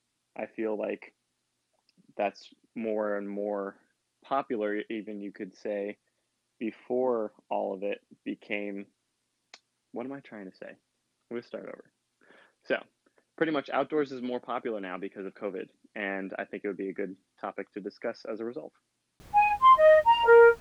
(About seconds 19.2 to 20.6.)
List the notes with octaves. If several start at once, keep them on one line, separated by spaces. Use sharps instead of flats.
G#5
C6
D#5
A#5
A#4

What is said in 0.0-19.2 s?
I feel like that's more and more popular, even you could say, before all of it became. What am I trying to say? To start over. So, pretty much outdoors is more popular now because of COVID, and I think it would be a good topic to discuss as a result.